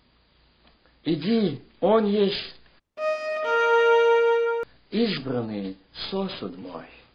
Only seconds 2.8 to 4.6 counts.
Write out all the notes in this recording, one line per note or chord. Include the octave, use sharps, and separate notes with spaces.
D#5
A#4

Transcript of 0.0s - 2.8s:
Иди, он есть